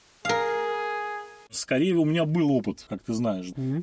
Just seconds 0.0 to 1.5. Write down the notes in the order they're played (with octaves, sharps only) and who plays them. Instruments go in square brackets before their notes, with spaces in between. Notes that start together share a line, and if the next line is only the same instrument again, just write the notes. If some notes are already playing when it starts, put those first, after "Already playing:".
[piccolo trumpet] G#4 [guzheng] A#4 F5